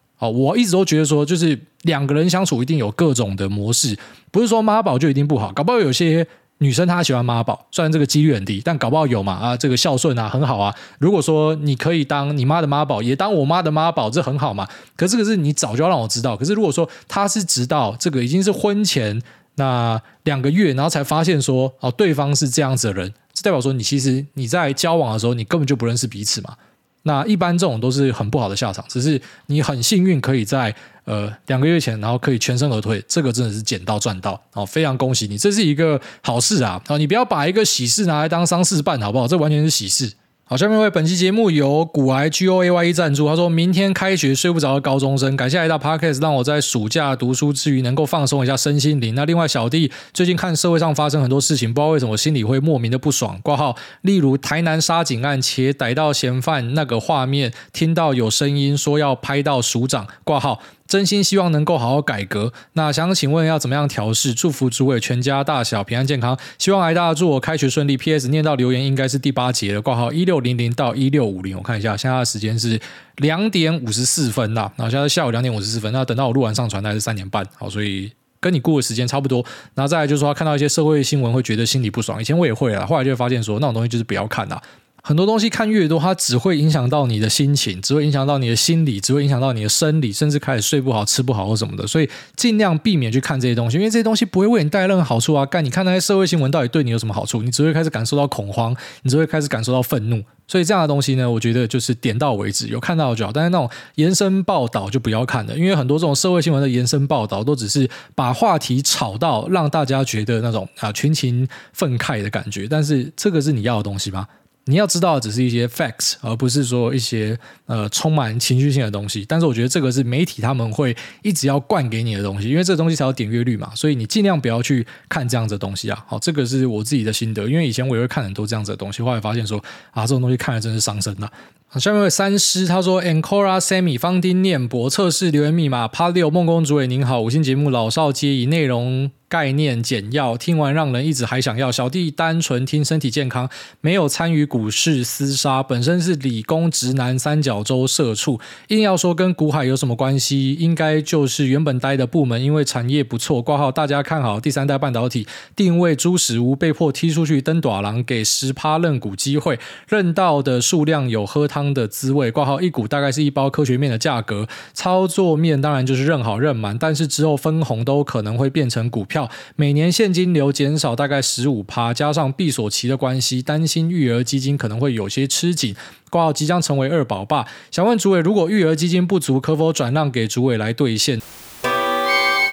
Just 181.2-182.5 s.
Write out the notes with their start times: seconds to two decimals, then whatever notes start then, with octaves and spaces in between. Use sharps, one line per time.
181.64 B3 E4 G4 C#5
182.05 C6 C#7